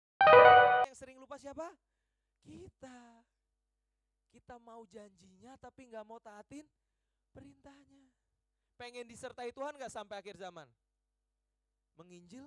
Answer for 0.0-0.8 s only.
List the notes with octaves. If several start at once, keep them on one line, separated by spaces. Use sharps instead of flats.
G5
D#5
B4
D5
F#5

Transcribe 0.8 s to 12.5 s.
yang sering lupa siapa? Kita. Kita mau janjinya tapi nggak mau taatin perintahnya. Pengen disertai Tuhan nggak sampai akhir zaman? Menginjil